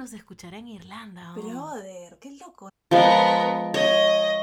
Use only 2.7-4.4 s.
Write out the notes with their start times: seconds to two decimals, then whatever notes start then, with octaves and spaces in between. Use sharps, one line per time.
2.91 F3 G#3 B3 A#4
3.74 C#5 D#5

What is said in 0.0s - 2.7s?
nos escuchará en Irlanda? oh? Brother, qué loco,